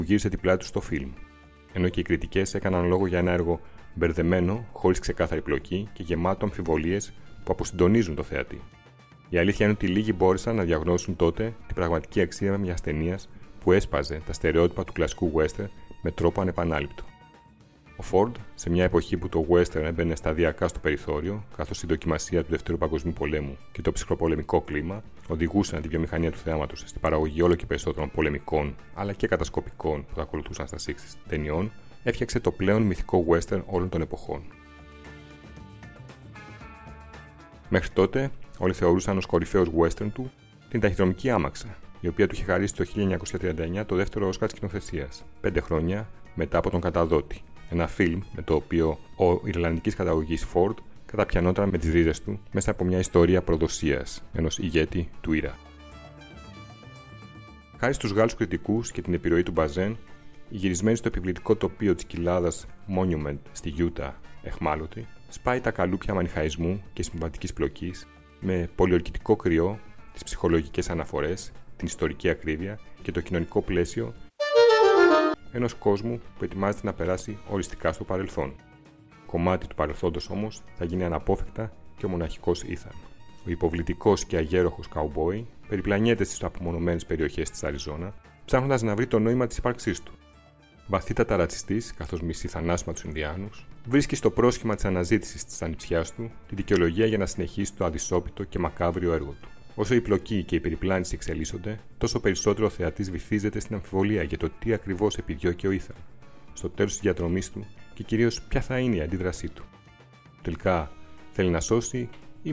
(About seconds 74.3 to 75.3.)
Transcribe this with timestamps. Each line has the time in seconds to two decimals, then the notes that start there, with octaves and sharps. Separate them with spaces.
74.40 D5
74.54 A#4
74.68 A4
74.81 G4
74.95 F4
75.09 D#4